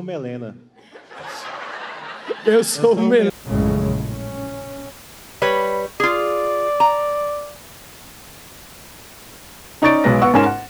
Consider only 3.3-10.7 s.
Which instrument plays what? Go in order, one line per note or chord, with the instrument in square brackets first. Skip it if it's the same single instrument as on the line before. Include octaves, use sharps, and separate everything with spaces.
[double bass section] A#1 F#2 A2 C#3 G#3
C#4
[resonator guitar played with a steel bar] G3 B4 C#5
[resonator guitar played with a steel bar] F4 G#4 [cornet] D5
[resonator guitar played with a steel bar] A#5
[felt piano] C#4 D#4 D5 C#6 A6 D7
B1 G#3 B4 A#6
B3 F#5 C#6 E6
G#2 C#4 A#4 G#5 C6 E7
F#5